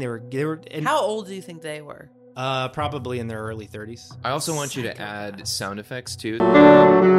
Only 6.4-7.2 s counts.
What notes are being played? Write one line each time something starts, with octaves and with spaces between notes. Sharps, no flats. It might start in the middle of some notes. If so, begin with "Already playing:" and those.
Already playing: A#2 F#3 A3
D3 D4
C#3 F#3